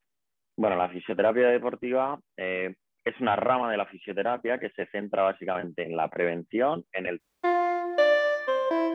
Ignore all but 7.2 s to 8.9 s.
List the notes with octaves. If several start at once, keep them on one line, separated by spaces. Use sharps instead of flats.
F4
D5
C5
E4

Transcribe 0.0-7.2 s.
Bueno, la fisioterapia deportiva eh, es una rama de la fisioterapia que se centra básicamente en la prevención, en el